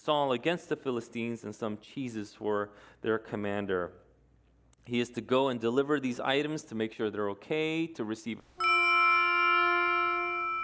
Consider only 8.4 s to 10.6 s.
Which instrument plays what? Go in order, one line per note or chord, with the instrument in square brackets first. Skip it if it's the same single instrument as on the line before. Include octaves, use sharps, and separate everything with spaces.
[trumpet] F4 [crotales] E6 D7